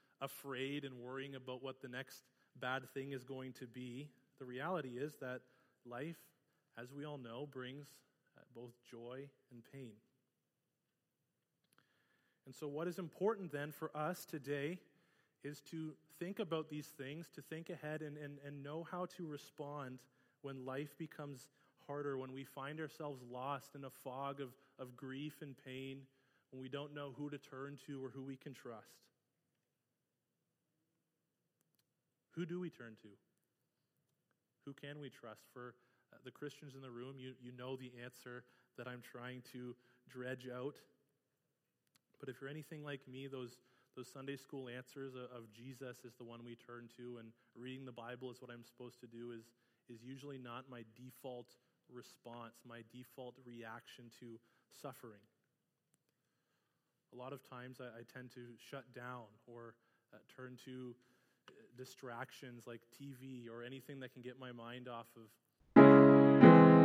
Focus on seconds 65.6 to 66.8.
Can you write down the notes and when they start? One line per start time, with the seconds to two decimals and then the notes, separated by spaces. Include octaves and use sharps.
65.76 C#3 G#3 C#4 E4
66.41 E3 G#3 C4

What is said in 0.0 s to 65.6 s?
afraid and worrying about what the next bad thing is going to be, the reality is that life, as we all know, brings uh, both joy and pain. And so, what is important then for us today is to think about these things, to think ahead and, and, and know how to respond when life becomes harder, when we find ourselves lost in a fog of, of grief and pain, when we don't know who to turn to or who we can trust. Who do we turn to? Who can we trust? For uh, the Christians in the room, you, you know the answer that I'm trying to dredge out. But if you're anything like me, those, those Sunday school answers of, Jesus is the one we turn to, and reading the Bible is what I'm supposed to do, is, is usually not my default response, my default reaction to suffering. A lot of times I, I tend to shut down or uh, turn to distractions like TV or anything that can get my mind off of